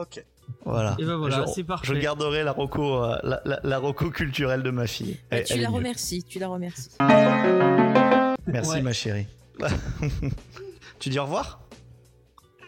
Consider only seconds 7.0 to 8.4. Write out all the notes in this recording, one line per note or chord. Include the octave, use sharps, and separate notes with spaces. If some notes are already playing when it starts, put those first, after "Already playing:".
Already playing: C#3
A3 D#5
C4
F#3
C#3
A3
C4
C4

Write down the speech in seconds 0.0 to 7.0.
Ok. Voilà. Et ben voilà, Je- c'est parfait. Je garderai la roco, euh, la, la, la roco culturelle de ma fille. Bah, Elle- tu elle la remercies, tu la remercies.